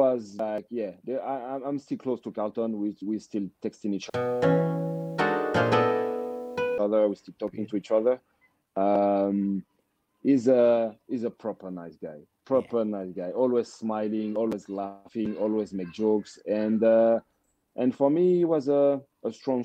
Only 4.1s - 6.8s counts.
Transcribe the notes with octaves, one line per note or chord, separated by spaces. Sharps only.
B2
E3 C#4
G#3 D4 D#4 F#4 A4 A#4
A#2 A#3 D4 G#4 C5 F5
B3 E4 A4 D5 D#5
B4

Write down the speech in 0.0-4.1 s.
was like yeah, there, I, I'm- I'm still close to Carlton. We we still texting each